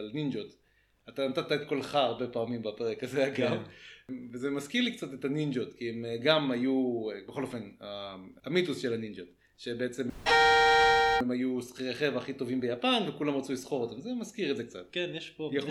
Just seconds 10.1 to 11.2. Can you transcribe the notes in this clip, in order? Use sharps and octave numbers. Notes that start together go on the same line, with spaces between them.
A#4 G5